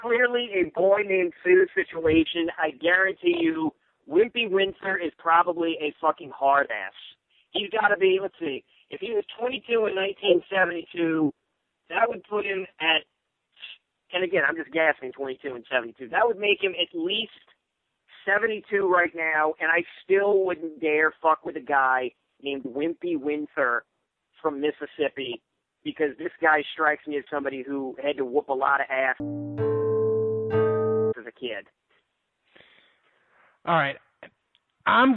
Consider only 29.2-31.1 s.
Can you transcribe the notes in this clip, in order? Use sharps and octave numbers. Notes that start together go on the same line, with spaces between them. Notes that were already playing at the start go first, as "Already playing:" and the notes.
Already playing: A#2 G3 A#3 D4
A2 A3 C4
A2 A3 D#4 G4